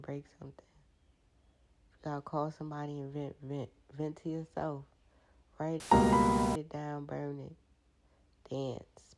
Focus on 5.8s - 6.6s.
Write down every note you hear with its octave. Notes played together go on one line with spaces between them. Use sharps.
C#2 B2 G3 A#3 A#5
B5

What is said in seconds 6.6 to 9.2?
it down, burn it, dance,